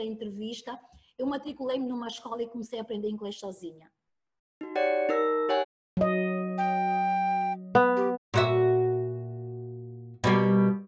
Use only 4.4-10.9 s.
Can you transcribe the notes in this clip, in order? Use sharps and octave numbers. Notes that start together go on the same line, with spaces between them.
D#4 F#4
G4 C#5 D5 F#5 C#7
D#4 A#4 E6 A#6
G4 C#5 F#5 G#5
F#3 D#5
G5
B3
G4
A#2 F#4 E5
B2 G3 A#3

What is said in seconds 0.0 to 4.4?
entrevista, eu matriculei-me numa escola e comecei a aprender inglês sozinha.